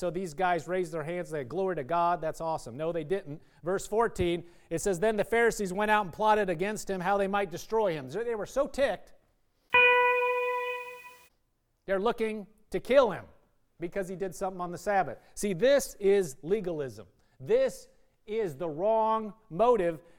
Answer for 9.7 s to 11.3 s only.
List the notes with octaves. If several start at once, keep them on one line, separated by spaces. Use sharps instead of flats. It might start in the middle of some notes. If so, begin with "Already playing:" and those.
B4